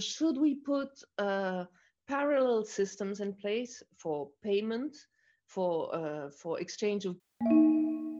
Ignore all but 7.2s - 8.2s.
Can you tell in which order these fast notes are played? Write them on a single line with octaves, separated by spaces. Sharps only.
A#3 E5 D#4